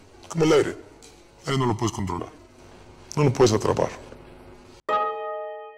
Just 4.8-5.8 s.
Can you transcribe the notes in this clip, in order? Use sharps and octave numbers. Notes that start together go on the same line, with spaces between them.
A4 D#5 G#5 D#6